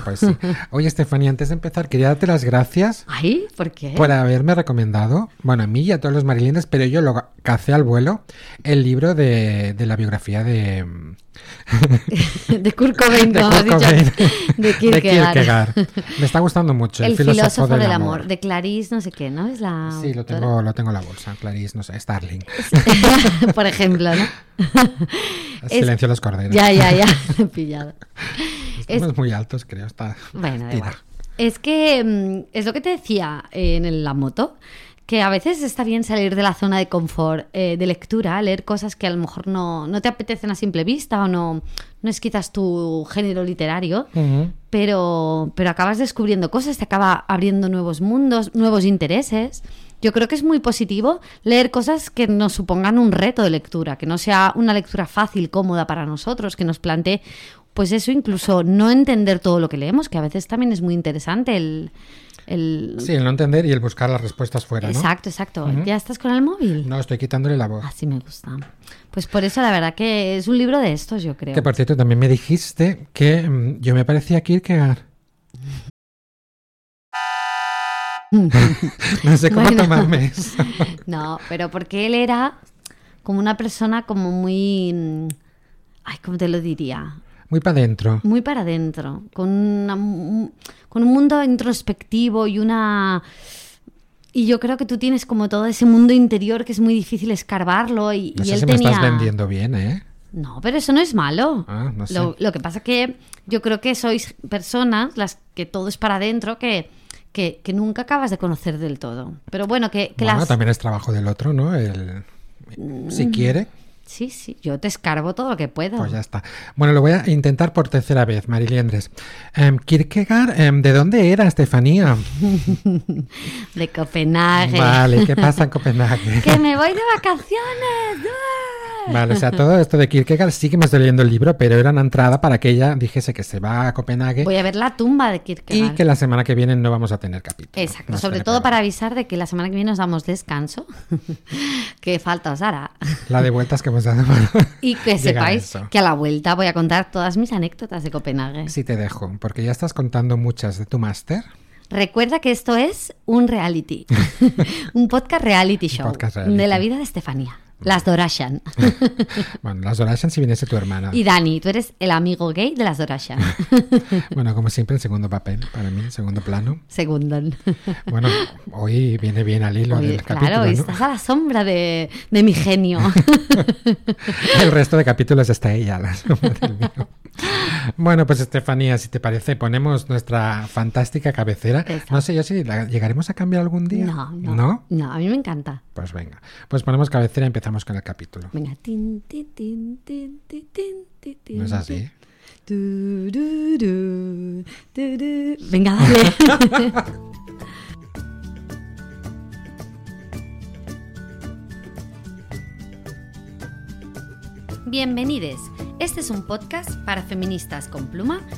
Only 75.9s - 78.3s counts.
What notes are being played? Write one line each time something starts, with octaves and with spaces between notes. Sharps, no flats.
F#5 G5 A5 B5 D#6 F6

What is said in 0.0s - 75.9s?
Pues sí. Oye, Estefanía, antes de empezar, quería darte las gracias Ay, ¿por qué? por haberme recomendado, bueno, a mí y a todos los mariliendres, pero yo lo cacé al vuelo, el libro de, de la biografía de, De Kurt Cobain, de como dicho. Cobain. De Kierkegaard. Kierkegaard. Me está gustando mucho. El, El filósofo del amor. De Clarice, no sé qué, ¿no? Es la. Sí, lo tengo, lo tengo en la bolsa. Clarice, no sé, Starling. Por ejemplo, ¿no? Es- Silencio a los corderos. Ya, ya, ya. Pillado. Estamos muy altos, creo. Está... Bueno, da Tira. igual. Es que mm, es lo que te decía eh, en la moto, que a veces está bien salir de la zona de confort, eh, de lectura, leer cosas que a lo mejor no, no te apetecen a simple vista o no, no es quizás tu género literario, pero, pero acabas descubriendo cosas, te acaba abriendo nuevos mundos, nuevos intereses. Yo creo que es muy positivo leer cosas que nos supongan un reto de lectura, que no sea una lectura fácil, cómoda para nosotros, que nos plantee, pues eso, incluso no entender todo lo que leemos, que a veces también es muy interesante el... el- Sí, el no entender y el buscar las respuestas fuera, ¿no? Exacto, exacto. ¿Ya estás con el móvil? No, estoy quitándole la voz. Así me gusta. Pues por eso la verdad que es un libro de estos, yo creo. Que por cierto, también me dijiste que mm, yo me parecía a Kierkegaard.